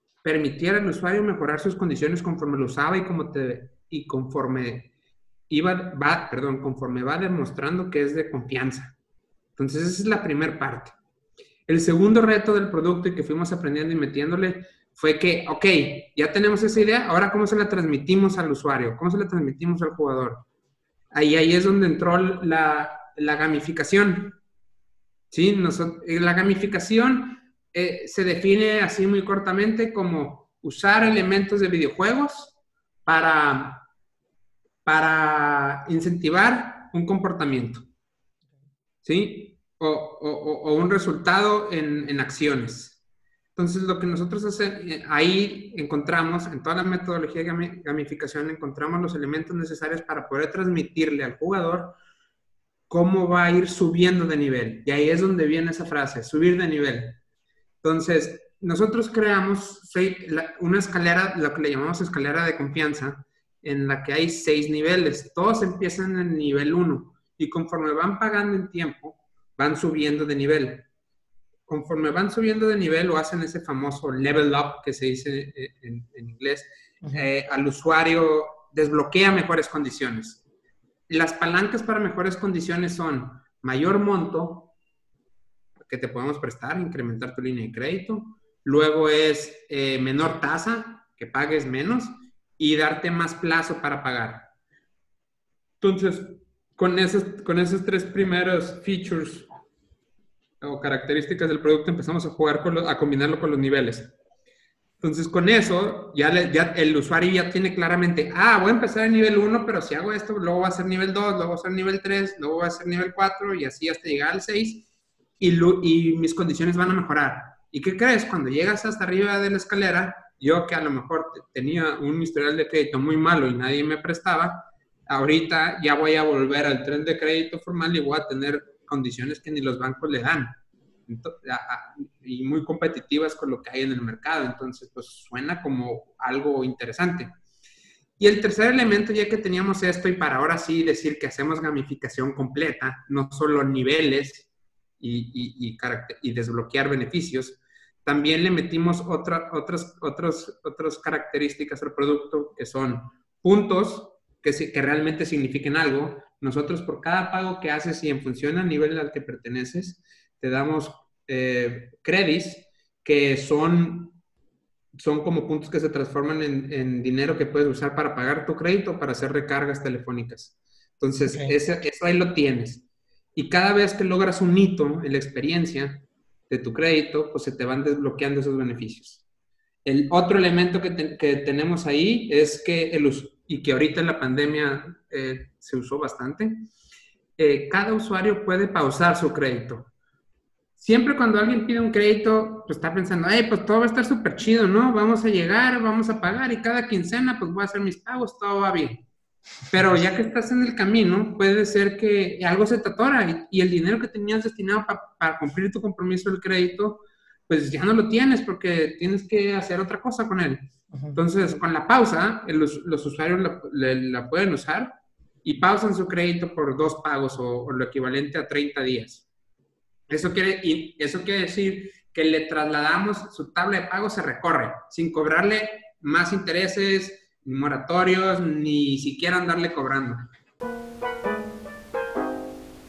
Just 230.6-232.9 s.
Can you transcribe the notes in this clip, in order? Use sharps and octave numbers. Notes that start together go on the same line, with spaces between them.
A#3 B4
A#4 B4 F#5 B5
G#3 A3 G#4 B4 D5
D5
A#4 C5 G#5
C4 D#4 F#4 G#4 C5 E5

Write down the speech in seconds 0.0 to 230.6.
permitiera al usuario mejorar sus condiciones conforme lo usaba y, como te, y conforme iba, va, perdón, conforme va demostrando que es de confianza. Entonces, esa es la primera parte. El segundo reto del producto y que fuimos aprendiendo y metiéndole fue que, ok, ya tenemos esa idea, ahora cómo se la transmitimos al usuario, cómo se la transmitimos al jugador. Ahí, ahí es donde entró la, la gamificación. ¿Sí? Eh, la gamificación eh, se define así muy cortamente como usar elementos de videojuegos para, para incentivar un comportamiento. ¿Sí? O, o, o un resultado en, en acciones. Entonces, lo que nosotros hacemos, eh, ahí encontramos, en toda la metodología de gamificación, encontramos los elementos necesarios para poder transmitirle al jugador cómo va a ir subiendo de nivel. Y ahí es donde viene esa frase, subir de nivel. Entonces, nosotros creamos una escalera, lo que le llamamos escalera de confianza, en la que hay seis niveles. Todos empiezan en el nivel 1 y conforme van pagando en tiempo, van subiendo de nivel conforme van subiendo de nivel o hacen ese famoso level up que se dice eh, en, inglés, eh, al usuario desbloquea mejores condiciones. Las palancas para mejores condiciones son mayor monto que te podemos prestar, incrementar tu línea de crédito. Luego es eh, menor tasa, que pagues menos y darte más plazo para pagar. Entonces, con esos, con esos tres primeros features o características del producto empezamos a jugar con a combinarlo con los niveles. Entonces, con eso, ya, ya el usuario ya tiene claramente, ah, voy a empezar en nivel 1, pero si hago esto, luego va a ser nivel 2, luego va a ser nivel 3, luego va a ser nivel 4 y así hasta llegar al 6 y, y mis condiciones van a mejorar. ¿Y qué crees? Cuando llegas hasta arriba de la escalera, yo que a lo mejor tenía un historial de crédito muy malo y nadie me prestaba, ahorita ya voy a volver al tren de crédito formal y voy a tener condiciones que ni los bancos le dan y muy competitivas con lo que hay en el mercado. Entonces, pues suena como algo interesante. Y el tercer elemento, ya que teníamos esto, y para ahora sí decir que hacemos gamificación completa, no solo niveles y, y, desbloquear beneficios, también le metimos otra, otras, otros, otras características al producto que son puntos que, que realmente signifiquen algo, nosotros por cada pago que haces y en función al nivel al que perteneces, te damos eh, credits que son, son como puntos que se transforman en, dinero que puedes usar para pagar tu crédito para hacer recargas telefónicas. Entonces, eso ahí lo tienes. Y cada vez que logras un hito en la experiencia de tu crédito, pues se te van desbloqueando esos beneficios. El otro elemento que, que tenemos ahí es que el uso, y que ahorita en la pandemia eh, se usó bastante, eh, cada usuario puede pausar su crédito. siempre cuando alguien pide un crédito, pues está pensando, hey, pues todo va a estar súper chido, ¿no? Vamos a llegar, vamos a pagar y cada quincena pues voy a hacer mis pagos, todo va bien. Pero ya que estás en el camino, puede ser que algo se te y, el dinero que tenías destinado para cumplir tu compromiso del crédito, pues ya no lo tienes porque tienes que hacer otra cosa con él. Entonces, con la pausa, los, los usuarios la, pueden usar y pausan su crédito por dos pagos o, lo equivalente a 30 días. Eso quiere, y eso quiere decir que le trasladamos su tabla de pago, se recorre sin cobrarle más intereses, ni moratorios, ni siquiera andarle cobrando.